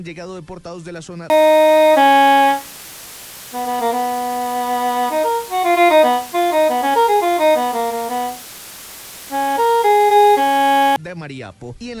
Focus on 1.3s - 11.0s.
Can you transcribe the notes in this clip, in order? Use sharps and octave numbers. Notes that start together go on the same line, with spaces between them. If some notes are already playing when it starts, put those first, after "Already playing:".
Already playing: D#4
C#4
B3
B3
A#3
B3
D#4
A#4
F#4
F4
F4
D#4
B3
F4
D#4
B3
C#4
A#4
G#4
F4
D#4
B3
A#3
A#3
B3
C#4
A#4
G#4
G#4
C#4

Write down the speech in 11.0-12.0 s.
de Mariapo. Y en